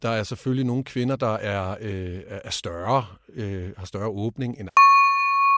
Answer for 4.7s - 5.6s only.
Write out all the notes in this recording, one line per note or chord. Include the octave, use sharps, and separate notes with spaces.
C#6